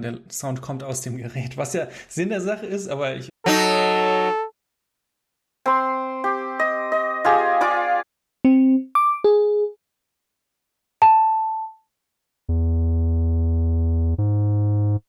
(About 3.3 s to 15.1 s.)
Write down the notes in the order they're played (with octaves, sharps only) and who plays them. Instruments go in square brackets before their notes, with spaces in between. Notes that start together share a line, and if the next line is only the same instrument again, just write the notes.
[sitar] F#3 D#4 [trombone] A4
[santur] C4 C6
G4
D#5
D#5
F4 G4 G#4
F4 D5 D6
[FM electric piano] C4
D6
G#4
[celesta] A5
[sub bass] E2
G#2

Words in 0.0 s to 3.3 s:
der Sound kommt aus dem Gerät, was ja Sinn der Sache ist, aber ich